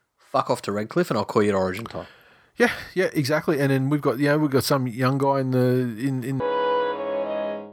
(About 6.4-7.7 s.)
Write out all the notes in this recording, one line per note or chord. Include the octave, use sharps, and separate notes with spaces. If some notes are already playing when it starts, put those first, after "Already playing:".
Already playing: G#2 E3 G#3 C#4 B4
C#5
D#5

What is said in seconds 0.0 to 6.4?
Fuck off to Redcliffe, and I'll call you at Origin time. yeah, yeah, exactly. And then we've got you know we've got some young guy in the in, in